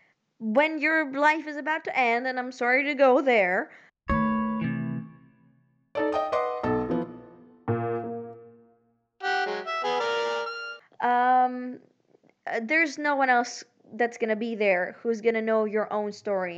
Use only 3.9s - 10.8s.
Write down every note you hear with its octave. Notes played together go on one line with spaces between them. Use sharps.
D#3 A3 B4 C#5
C3 E3
D#4 A4 D5
D#5 G5 D#6
B4 D#5 F#5 C6 D6 D#6
B1 A4
E3 F3 B3
A#2
A#3
G4 F#5
F#3 G#3
E5
B3 G#4
A#4 D5 F6
F6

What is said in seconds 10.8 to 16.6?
um, uh, there's no one else that's gonna be there who's gonna know your own story